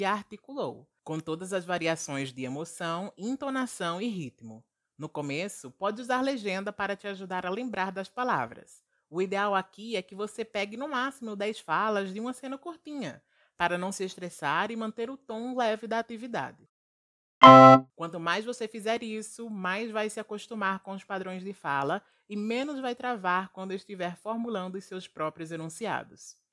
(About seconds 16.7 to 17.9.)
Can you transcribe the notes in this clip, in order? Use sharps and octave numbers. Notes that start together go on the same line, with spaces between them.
C3 C4 E5 C6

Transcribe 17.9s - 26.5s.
Quanto mais você fizer isso, mais vai se acostumar com os padrões de fala e menos vai travar quando estiver formulando os seus próprios enunciados.